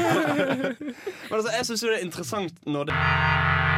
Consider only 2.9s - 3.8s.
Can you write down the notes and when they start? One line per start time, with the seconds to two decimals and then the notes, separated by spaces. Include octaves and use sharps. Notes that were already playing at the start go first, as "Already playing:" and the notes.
Already playing: F2 C3 D#3
3.01 A#5